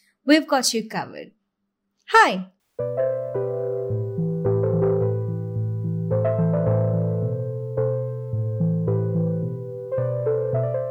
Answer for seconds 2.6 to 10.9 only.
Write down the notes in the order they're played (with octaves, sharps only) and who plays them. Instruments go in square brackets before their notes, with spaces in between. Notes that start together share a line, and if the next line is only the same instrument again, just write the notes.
[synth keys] B2 B4 D5
C5 E5
B2 G4 B4
A2
E3
A2 G4 B4
A4 C5
E3
G4 B4
A2 G4 B4
E3
A2
E3
A2 A4 C5
C5 E5
E3 A4 C5
B4 D5
A2 A4 C5
E3
B2
B2 A4 C5
A2
E3
A2 G4 B4
E3
B2
C5
B2 B4 D5
A4 C5
B2 E5
D5
C5